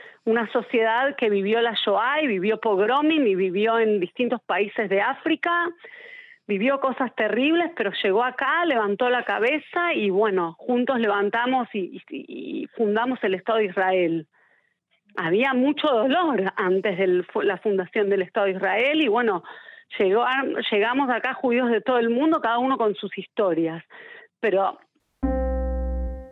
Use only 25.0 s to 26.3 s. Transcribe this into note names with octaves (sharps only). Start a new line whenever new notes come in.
B1 C4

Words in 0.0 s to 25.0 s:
una sociedad que vivió la Shoah y vivió pogromim y vivió en distintos países de África, vivió cosas terribles, pero llegó acá, levantó la cabeza y bueno, juntos y, y fundamos el Estado de Israel. Había mucho dolor antes de la fundación del Estado de Israel y bueno, Llegó, llegamos acá judíos de todo el mundo, cada uno con sus historias. Pero